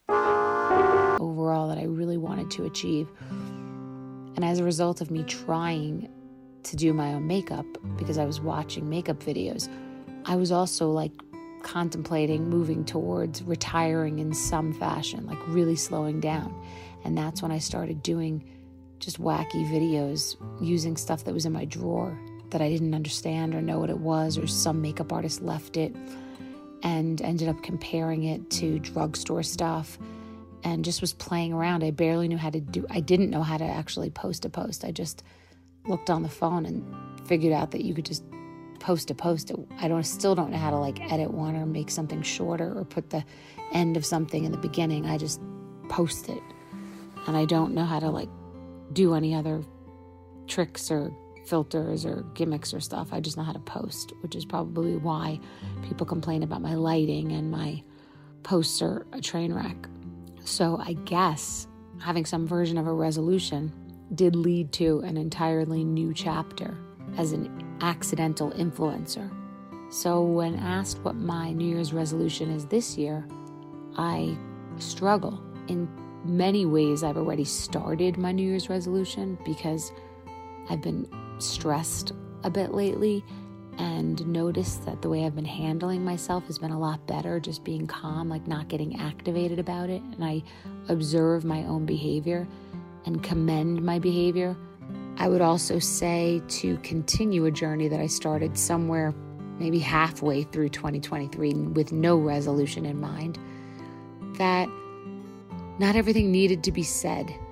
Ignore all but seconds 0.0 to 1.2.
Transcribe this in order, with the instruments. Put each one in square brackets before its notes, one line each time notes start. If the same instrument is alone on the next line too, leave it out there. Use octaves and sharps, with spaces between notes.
[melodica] A#3 D4 F4 [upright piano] G#4
[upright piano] G#4
F#4
G4
G4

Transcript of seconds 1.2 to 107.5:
overall that I really wanted to achieve. And as a result of me trying to do my own makeup, because I was watching makeup videos, I was also like contemplating moving towards retiring in some fashion, like really slowing down. And that's when I started doing just wacky videos using stuff that was in my drawer that I didn't understand or know what it was, or some makeup artist left it and ended up comparing it to drugstore stuff and just was playing around. I barely knew how to do I didn't know how to actually post a post. I just looked on the phone and figured out that you could just post a post. I don't still don't know how to like edit one or make something shorter or put the end of something in the beginning. I just post it. And I don't know how to like do any other tricks or filters or gimmicks or stuff. I just know how to post, which is probably why people complain about my lighting and my posts are a train wreck. So I guess having some version of a resolution did lead to an entirely new chapter as an accidental influencer. So, when asked what my New Year's resolution is this year, I struggle. In many ways, I've already started my New Year's resolution because I've been stressed a bit lately and noticed that the way I've been handling myself has been a lot better, just being calm, like not getting activated about it. And I observe my own behavior and commend my behavior. I would also say to continue a journey that I started somewhere maybe halfway through 2023 with no resolution in mind, that not everything needed to be said,